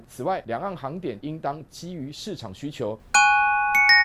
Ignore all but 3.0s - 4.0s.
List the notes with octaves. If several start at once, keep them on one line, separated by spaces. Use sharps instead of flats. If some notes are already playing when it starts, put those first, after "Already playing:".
G#5 C#6 F#6 D#7
C#7
A#6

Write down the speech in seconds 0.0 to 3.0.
此外，两岸航点应当基于市场需求。